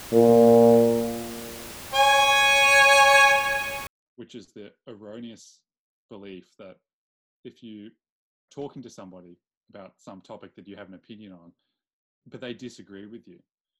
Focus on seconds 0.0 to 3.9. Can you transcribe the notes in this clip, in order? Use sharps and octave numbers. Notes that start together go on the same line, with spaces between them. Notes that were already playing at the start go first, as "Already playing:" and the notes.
A#2
C#5 G#5